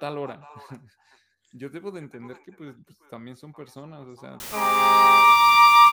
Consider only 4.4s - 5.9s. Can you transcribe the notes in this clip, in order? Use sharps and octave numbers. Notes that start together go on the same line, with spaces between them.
G#3 C4 G4 A#5 D6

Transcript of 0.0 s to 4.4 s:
tal hora. Yo debo de entender que pues, pues, también son personas, o sea,